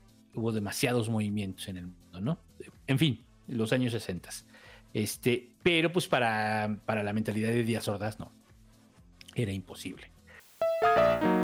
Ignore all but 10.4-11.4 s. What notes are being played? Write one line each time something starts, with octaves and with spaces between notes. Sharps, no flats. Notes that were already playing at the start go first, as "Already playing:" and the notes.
E5
A4 F5 D#6 G#6
A#1 D5 E5 D#6
F#3 A#3 D#4